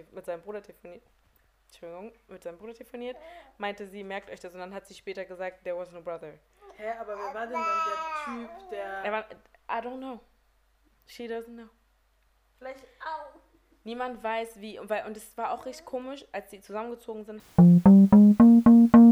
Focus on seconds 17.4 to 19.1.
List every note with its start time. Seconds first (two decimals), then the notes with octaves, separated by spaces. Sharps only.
17.58 F3
17.86 G3
18.12 G#3
18.40 A#3
18.66 A#3
18.94 A#3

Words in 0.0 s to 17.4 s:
mit seinem Bruder telefoniert, Entschuldigung, mit seinem Bruder telefoniert, meinte sie, merkt euch das. Und dann hat sie später gesagt, there was no brother. Hä, aber wer war denn dann der Typ, der. Er war, I don't know. She doesn't know. Vielleicht auch. Niemand weiß wie, und, weil, und es war auch richtig komisch, als sie zusammengezogen sind,